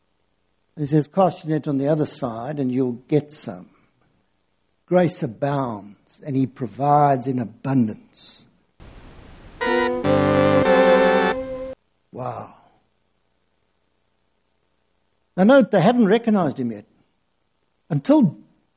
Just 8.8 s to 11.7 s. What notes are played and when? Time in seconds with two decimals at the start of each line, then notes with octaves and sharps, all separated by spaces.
9.61 B3 F4 A#4 B4
10.04 G2 D3 C4 C5
10.65 F#3 G3 A4